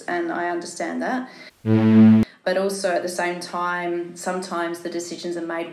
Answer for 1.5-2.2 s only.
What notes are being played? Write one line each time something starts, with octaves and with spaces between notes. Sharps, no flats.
A2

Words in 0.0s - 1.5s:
and I understand that.